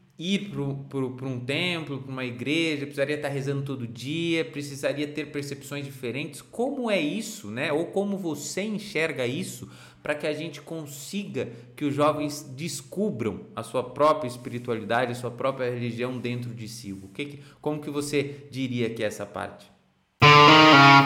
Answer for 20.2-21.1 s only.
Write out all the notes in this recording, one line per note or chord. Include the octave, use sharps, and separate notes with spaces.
D3
D#3
C#3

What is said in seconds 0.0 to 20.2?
ir para um templo, para uma igreja, precisaria estar rezando todo dia, precisaria ter percepções diferentes. Como é isso, né? Ou como você enxerga isso para que a gente consiga que os jovens descubram a sua própria espiritualidade, a sua própria religião dentro de si? O que, como que você diria que é essa parte?